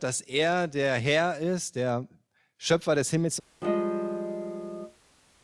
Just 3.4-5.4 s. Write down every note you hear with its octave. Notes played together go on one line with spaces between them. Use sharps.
F3 G3 G#3 D#5